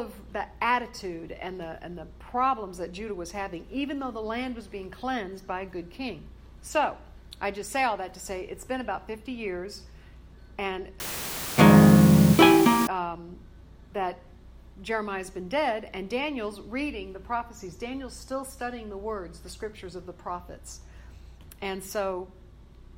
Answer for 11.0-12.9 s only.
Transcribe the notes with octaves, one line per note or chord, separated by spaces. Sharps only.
C2 F2 D#3 G#3
E4 G4 G#5
A#3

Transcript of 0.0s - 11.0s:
of the attitude and the and the problems that Judah was having, even though the land was being cleansed by a good king. So I just say all that to say it's been about 50 years, and